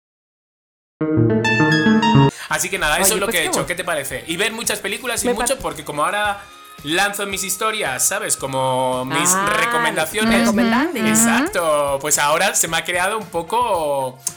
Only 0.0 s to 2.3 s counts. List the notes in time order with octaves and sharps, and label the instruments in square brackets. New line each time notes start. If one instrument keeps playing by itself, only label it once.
[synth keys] D#3
A#2
A3
A5
D#3
G#6
A3
A#5
C#3